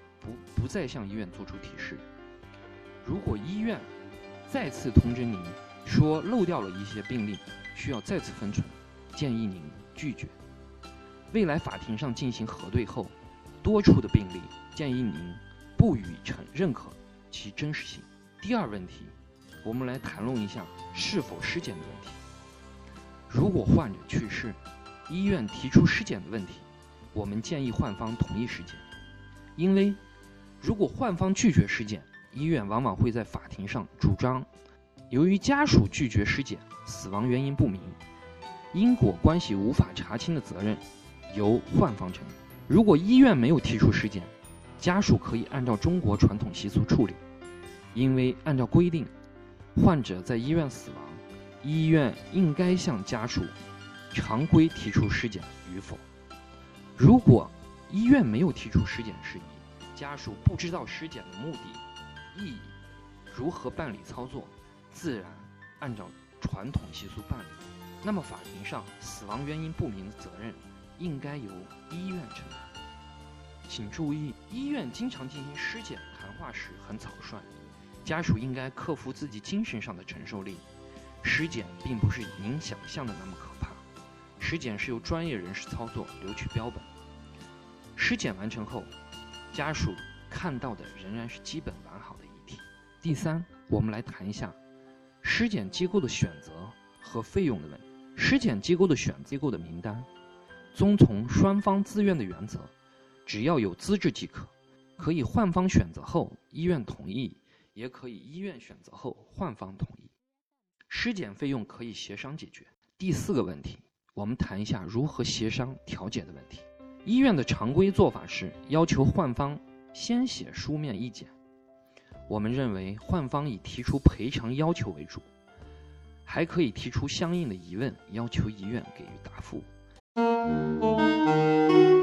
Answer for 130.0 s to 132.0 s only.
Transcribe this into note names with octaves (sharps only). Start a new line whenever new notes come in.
A#3
D#2
A3
D#4
D#3
F#4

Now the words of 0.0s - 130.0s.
不不再向医院做出提示。如果医院再次通知您说漏掉了一些病例，需要再次分存，建议您拒绝。未来法庭上进行核对后。多处的病例，建议您不予承认可其真实性。第二问题，我们来谈论一下是否尸检的问题。如果患者去世，医院提出尸检的问题，我们建议患方同意尸检，因为如果患方拒绝尸检，医院往往会在法庭上主张，由于家属拒绝尸检，死亡原因不明，因果关系无法查清的责任由患方承担。如果医院没有提出尸检，家属可以按照中国传统习俗处理，因为按照规定，患者在医院死亡，医院应该向家属常规提出尸检与否。如果医院没有提出尸检事宜，家属不知道尸检的目的、意义，如何办理操作，自然按照传统习俗办理，那么法庭上死亡原因不明的责任。应该由医院承担。请注意，医院经常进行尸检谈话时很草率，家属应该克服自己精神上的承受力。尸检并不是您想象的那么可怕，尸检是由专业人士操作，留取标本。尸检完成后，家属看到的仍然是基本完好的遗体。第三，我们来谈一下尸检机构的选择和费用的问题。尸检机构的选机构的名单。遵从双方自愿的原则，只要有资质即可。可以患方选择后医院同意，也可以医院选择后患方同意。尸检费用可以协商解决。第四个问题，我们谈一下如何协商调解的问题。医院的常规做法是要求患方先写书面意见。我们认为患方以提出赔偿要求为主，还可以提出相应的疑问，要求医院给予答复。